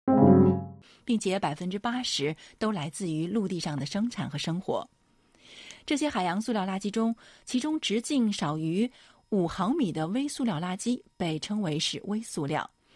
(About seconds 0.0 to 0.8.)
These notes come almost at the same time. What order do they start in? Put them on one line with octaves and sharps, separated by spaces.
C4 G#3 C#3 G2 F#3